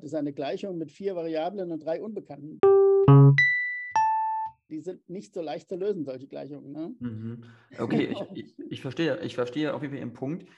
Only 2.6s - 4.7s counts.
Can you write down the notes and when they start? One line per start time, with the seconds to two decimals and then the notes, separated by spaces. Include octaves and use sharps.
2.63 G4
3.08 C#3
3.38 B6
3.96 A5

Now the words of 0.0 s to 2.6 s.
Es ist eine Gleichung mit vier Variablen und drei Unbekannten.